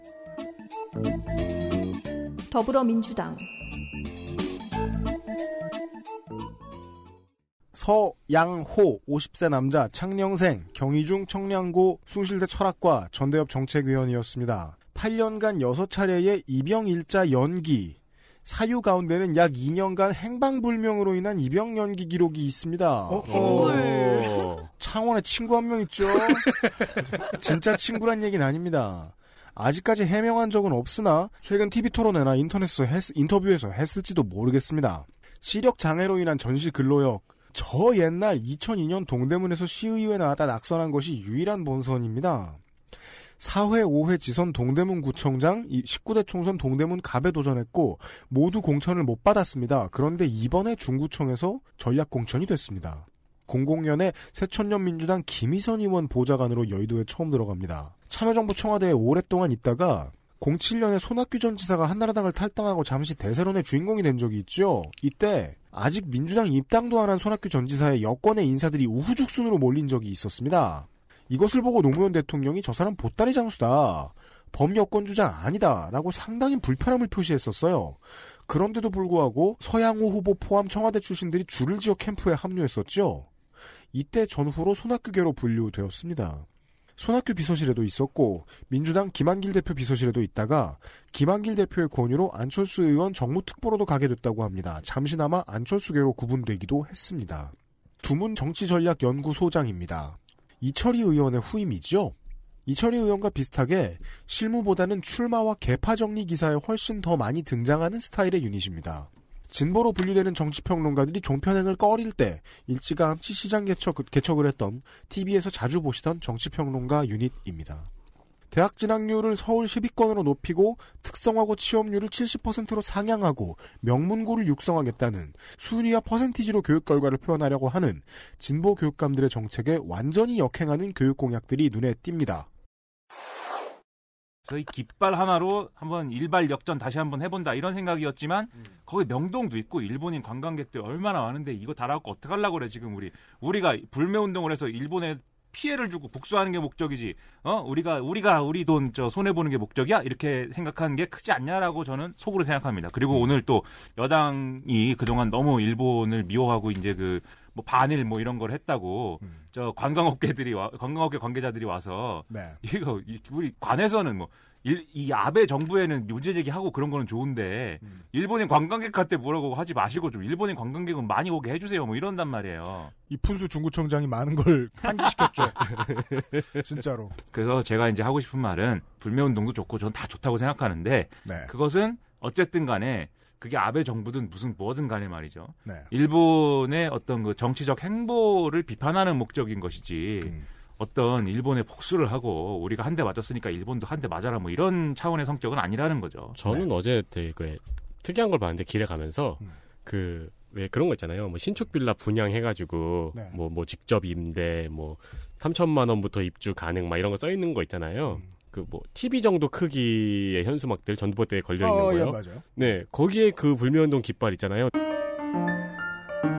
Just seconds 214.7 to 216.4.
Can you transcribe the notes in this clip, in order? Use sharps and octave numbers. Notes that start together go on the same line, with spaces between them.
D#4
D5
D4
F3
A6
F6
D5
D#3